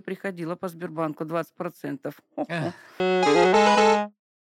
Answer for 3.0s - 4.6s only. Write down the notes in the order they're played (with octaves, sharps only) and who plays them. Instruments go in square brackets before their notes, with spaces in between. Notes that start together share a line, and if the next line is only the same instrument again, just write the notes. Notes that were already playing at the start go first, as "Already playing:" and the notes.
Already playing: [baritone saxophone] F#3
[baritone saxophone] D3 [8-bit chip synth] G#4
[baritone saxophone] F3
F#3
[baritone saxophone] G#3 [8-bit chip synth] A4
[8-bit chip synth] B4
[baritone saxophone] G#3 [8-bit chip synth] A4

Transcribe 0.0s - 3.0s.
приходила по Сбербанку 20%. Хо-хо.